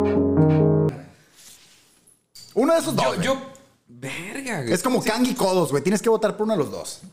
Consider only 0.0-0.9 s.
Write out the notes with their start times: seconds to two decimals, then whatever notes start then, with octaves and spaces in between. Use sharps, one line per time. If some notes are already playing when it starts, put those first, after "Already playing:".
Already playing: F#2 G#3
0.16 F#2
0.37 D#3
0.60 G#3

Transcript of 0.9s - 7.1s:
Villagrán. Uno de esos dos. Yo, yo, verga, güey. Es como Kang y Codos, güey. Tienes que votar por uno de los dos.